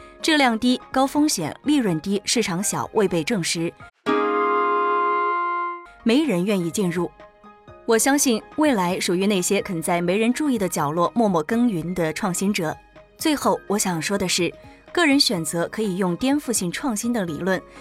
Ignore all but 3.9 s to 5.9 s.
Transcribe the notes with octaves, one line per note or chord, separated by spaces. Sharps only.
A#3 C#4 D#4 F4 G#4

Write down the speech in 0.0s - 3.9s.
质量低、高风险、利润低、市场小、未被证实，